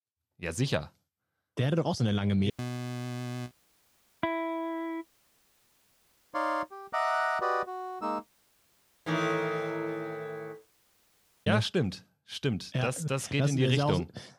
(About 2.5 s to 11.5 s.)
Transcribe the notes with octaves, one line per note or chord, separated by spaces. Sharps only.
B2
E4
D#4 C#5 D5 F5 C6
G4
D#5 E5 F#5 A#5 D6 F#6
F#4 G4 B4 D5 D#5
F#4
G#3 A#3 D#4 E6
A2 D#3 E3